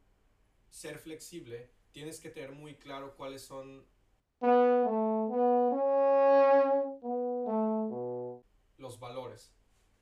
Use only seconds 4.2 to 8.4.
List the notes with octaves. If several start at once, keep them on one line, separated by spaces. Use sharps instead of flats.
B3
A3
B3
C#4
B3
A3
B2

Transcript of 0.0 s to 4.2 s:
ser flexible, tienes que tener muy claro cuáles son